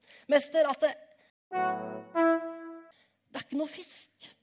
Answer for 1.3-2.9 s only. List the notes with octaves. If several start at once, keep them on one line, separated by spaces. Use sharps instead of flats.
A2 F#3 B3 F#4
E4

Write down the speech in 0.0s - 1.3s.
'Mester, at det,